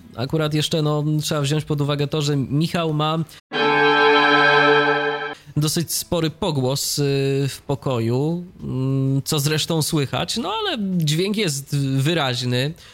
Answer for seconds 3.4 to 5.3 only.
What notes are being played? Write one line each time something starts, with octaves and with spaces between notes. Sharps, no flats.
D3 A4 G5 G#5